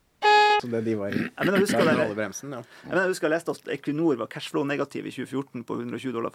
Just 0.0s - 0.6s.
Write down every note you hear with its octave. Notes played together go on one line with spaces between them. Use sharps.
G#4